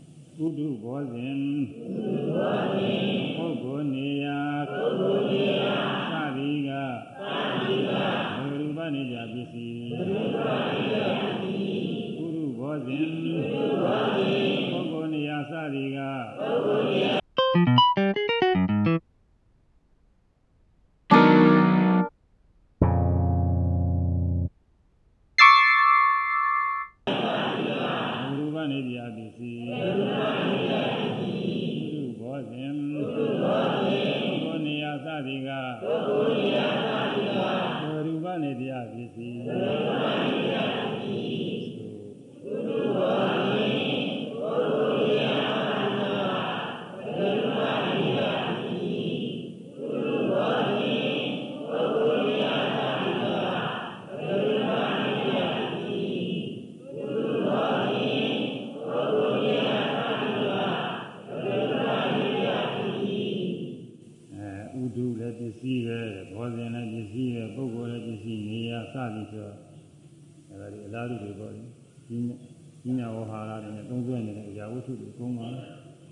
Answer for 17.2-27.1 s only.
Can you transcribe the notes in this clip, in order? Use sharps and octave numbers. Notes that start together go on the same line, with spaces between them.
C5
F3
B2
B5
G3
G#4
A#4
F#4
F#2
G#2
E3
D#3 F#3 G#3 B3 D4 D#4 A#4 A6
F2 A#2 C#3
C#6 D6 E6 A6 C7